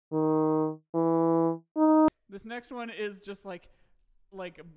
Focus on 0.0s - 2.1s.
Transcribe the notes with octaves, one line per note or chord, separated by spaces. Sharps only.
D#3
E3
D#4